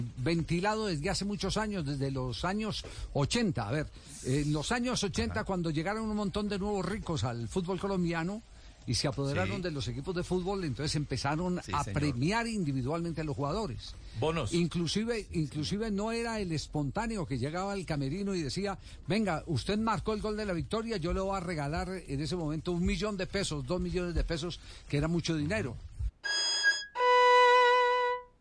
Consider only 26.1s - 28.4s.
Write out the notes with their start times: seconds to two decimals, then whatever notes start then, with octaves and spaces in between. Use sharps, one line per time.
26.27 G#6
26.99 B4